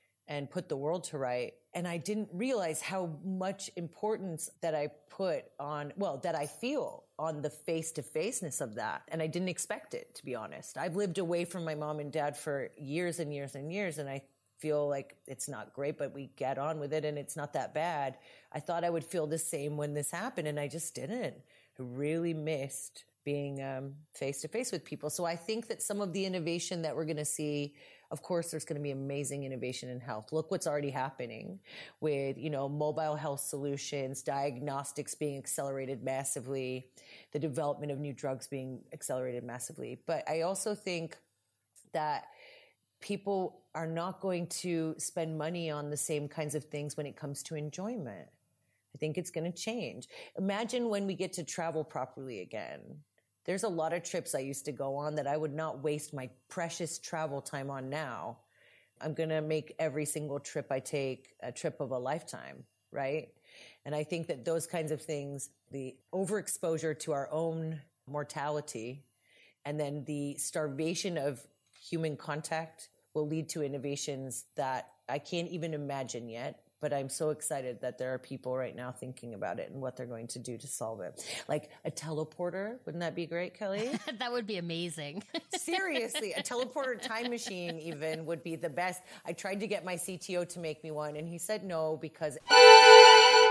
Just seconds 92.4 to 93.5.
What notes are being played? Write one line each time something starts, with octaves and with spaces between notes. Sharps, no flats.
A4 B4 G5 B5 F#6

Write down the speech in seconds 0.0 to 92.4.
and put the world to right. And I didn't realize how much importance that I put on, well, that I feel on the face to faceness of that. And I didn't expect it, to be honest. I've lived away from my mom and dad for years and years and years. And I feel like it's not great, but we get on with it and it's not that bad. I thought I would feel the same when this happened and I just didn't. I really missed being face to face with people. So I think that some of the innovation that we're going to see, of course, there's going to be amazing innovation in health. Look what's already happening with, you know, mobile health solutions, diagnostics being accelerated massively, the development of new drugs being accelerated massively. But I also think that people are not going to spend money on the same kinds of things when it comes to enjoyment. I think it's going to change. Imagine when we get to travel properly again. There's a lot of trips I used to go on that I would not waste my precious travel time on now. I'm going to make every single trip I take a trip of a lifetime, right? And I think that those kinds of things, the overexposure to our own mortality and then the starvation of human contact will lead to innovations that I can't even imagine yet but I'm so excited that there are people right now thinking about it and what they're going to do to solve it. Like a teleporter, wouldn't that be great, Kelly? that would be amazing. Seriously, a teleporter time machine even would be the best. I tried to get my CTO to make me one and he said no because